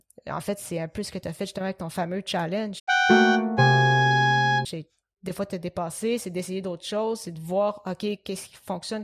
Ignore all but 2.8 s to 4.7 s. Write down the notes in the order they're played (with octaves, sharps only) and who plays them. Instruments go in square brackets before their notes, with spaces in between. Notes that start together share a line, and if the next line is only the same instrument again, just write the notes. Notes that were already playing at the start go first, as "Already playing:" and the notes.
[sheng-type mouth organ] F#5 G5
[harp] A3 A#3 F#4
[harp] C3 [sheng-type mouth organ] G#5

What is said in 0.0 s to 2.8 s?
en fait, c'est un peu ce que tu as fait justement avec ton fameux challenge.